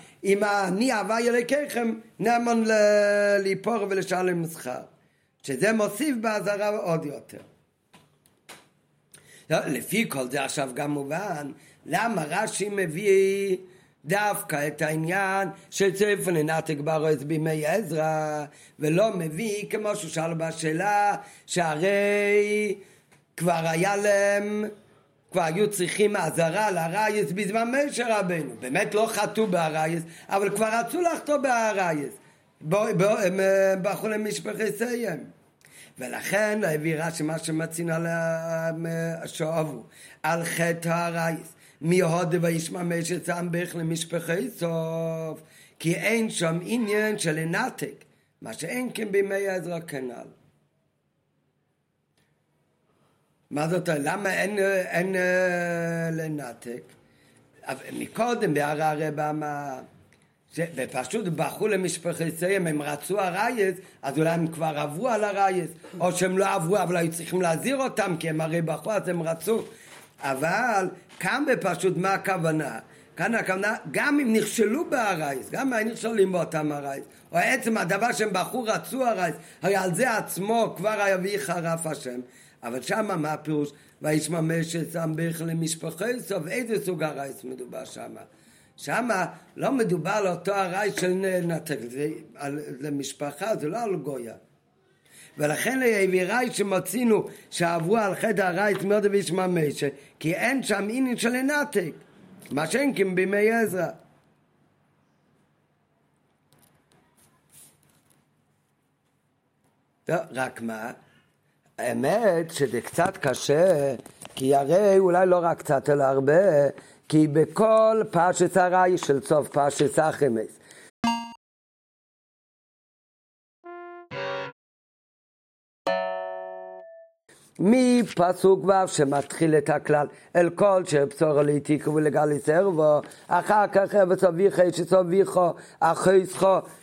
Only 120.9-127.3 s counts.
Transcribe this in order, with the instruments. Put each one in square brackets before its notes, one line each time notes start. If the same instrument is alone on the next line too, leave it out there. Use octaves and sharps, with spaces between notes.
[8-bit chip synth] A#3 A#5
[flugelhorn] F4
[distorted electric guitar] C#3 A#4 [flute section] G4 C#5 [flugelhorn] B4
[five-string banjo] F#3 [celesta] E5 A6